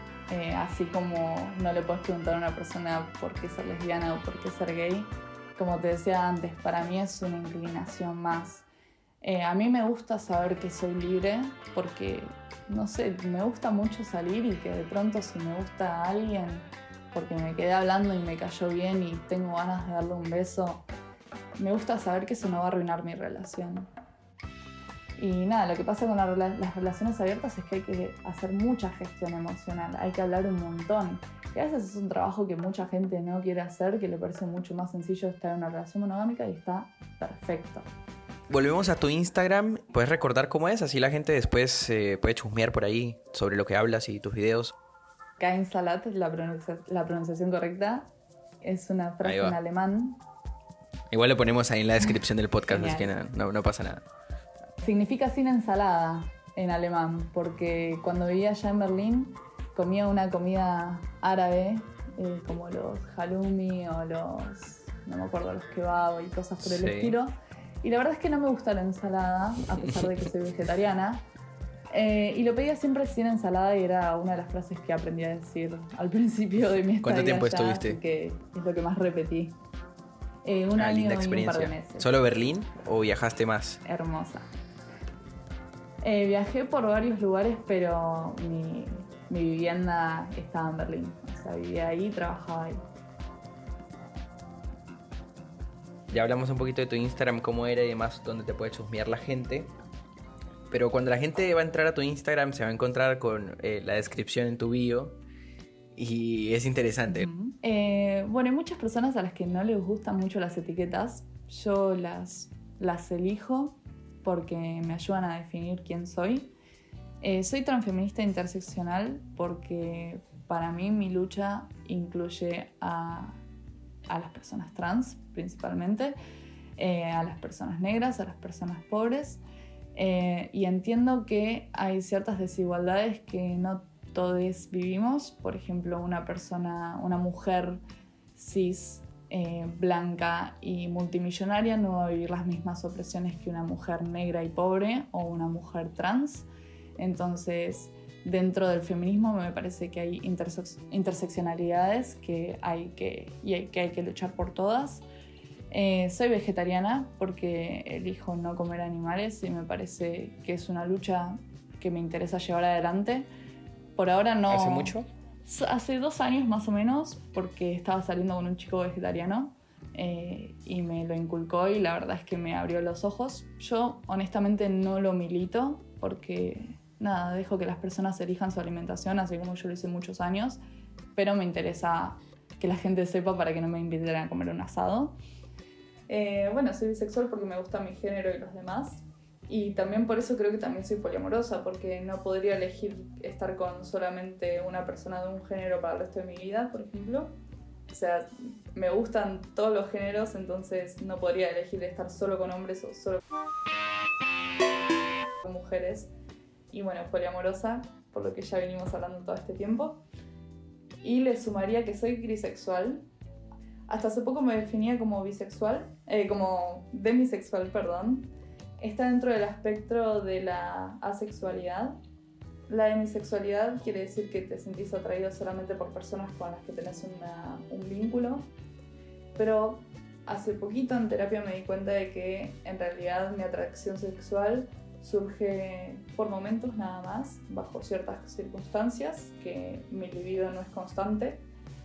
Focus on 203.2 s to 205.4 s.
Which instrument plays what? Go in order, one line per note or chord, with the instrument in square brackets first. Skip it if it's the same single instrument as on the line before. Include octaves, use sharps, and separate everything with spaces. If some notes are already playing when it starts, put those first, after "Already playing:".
[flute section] D#4 G4 D6
D#6
[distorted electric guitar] D#4 C5
C4 A5
[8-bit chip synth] F#4 E5 [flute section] B4 D5 C6
[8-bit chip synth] E4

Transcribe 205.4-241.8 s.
con mujeres. Y bueno, poliamorosa por lo que ya venimos hablando todo este tiempo. Y le sumaría que soy grisexual. Hasta hace poco me definía como bisexual, eh, como demisexual, perdón. Está dentro del espectro de la asexualidad. La demisexualidad quiere decir que te sentís atraído solamente por personas con las que tenés un vínculo. Pero hace poquito en terapia me di cuenta de que en realidad mi atracción sexual surge por momentos nada más, bajo ciertas circunstancias, que mi libido no es constante.